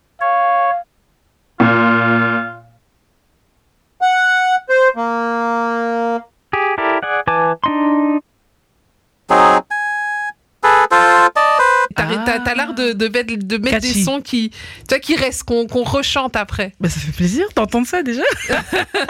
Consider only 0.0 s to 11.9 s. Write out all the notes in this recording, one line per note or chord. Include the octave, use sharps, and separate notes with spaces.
C#5 F5
A#2 F4
F#5
C5
A#3
G4 G#4
E4 G4 A4 A#4 D5
G#4 D5 F#5
E3 B4 G#5 A5 D6
D4 D#4 C6
F#3 C4 D#4 G#4
G#5
G#4 A4 B4
F4 A4 C5
D5 D#5 A5
B4 C5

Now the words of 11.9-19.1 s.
Ah. t'as- t'as l'art de, de, mettre- de mettre des sons qui, tu vois, qui restent, qu'on rechante après. Bah, ça fait plaisir d'entendre ça déjà.